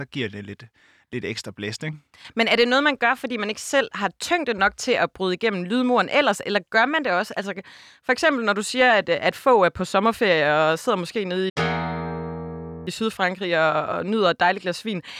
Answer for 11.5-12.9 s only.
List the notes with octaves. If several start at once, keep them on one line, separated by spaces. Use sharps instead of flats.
E2 A#3 G#4 F#5 G5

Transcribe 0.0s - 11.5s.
giver det lidt, lidt ekstra blæst, ikke? Men er det noget, man gør, fordi man ikke selv har tyngde nok til at bryde igennem lydmuren ellers, eller gør man det også? Altså, for eksempel, når du siger, at, at få er på sommerferie og sidder måske nede